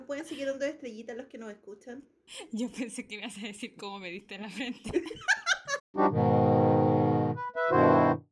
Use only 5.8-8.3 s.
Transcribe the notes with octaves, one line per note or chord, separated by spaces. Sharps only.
F3 G3 D4 D#4 F#4 G4
G#2 B2 D#3
B4
B4 E5
G2 B2 D#3 E4 F#4 C5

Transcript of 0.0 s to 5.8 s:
pueden seguir dando estrellitas los que nos escuchan? Yo pensé que ibas a decir cómo me diste en la frente.